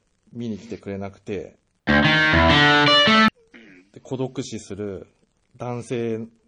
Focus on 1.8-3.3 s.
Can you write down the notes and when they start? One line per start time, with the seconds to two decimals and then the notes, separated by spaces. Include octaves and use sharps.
1.89 D2
2.05 D#3
2.33 E2
2.50 D3
2.88 D5
3.07 A3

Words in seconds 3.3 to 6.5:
うん。で孤独死する男性